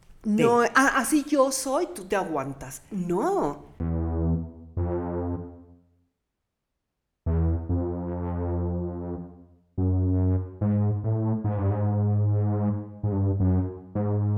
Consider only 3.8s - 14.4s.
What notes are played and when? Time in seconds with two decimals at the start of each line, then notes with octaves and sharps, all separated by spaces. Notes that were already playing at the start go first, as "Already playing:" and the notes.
Already playing: E2
4.77 F2
7.26 E2
7.69 F2
9.78 F#2
10.61 G#2
11.03 A2
11.44 G#2
11.58 G2
11.70 G#2
13.03 G#2
13.12 G2
13.40 F#2
13.95 G#2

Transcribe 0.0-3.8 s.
no, ah, así yo soy, tú te aguantas. No.